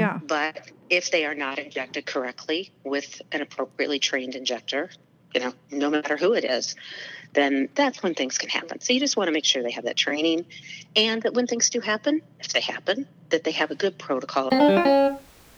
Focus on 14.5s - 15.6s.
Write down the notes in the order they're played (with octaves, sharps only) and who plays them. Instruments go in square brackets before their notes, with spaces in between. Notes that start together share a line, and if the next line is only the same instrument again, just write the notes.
[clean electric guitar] C4
D4
G3
F4
C#4